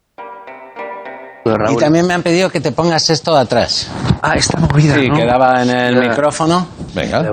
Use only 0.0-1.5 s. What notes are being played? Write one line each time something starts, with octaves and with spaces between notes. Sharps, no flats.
G3 A#3
C3
G3 A#3
C3